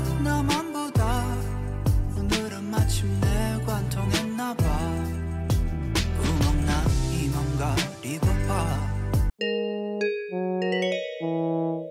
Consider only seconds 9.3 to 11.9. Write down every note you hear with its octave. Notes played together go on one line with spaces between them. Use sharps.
G#3 A#4
G#4
F#3
A#4
B4
C#5
D#5
E3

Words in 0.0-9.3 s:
나만보다 오늘은 마침내 관통했나봐. 구멍난 이맘 가리고 봐.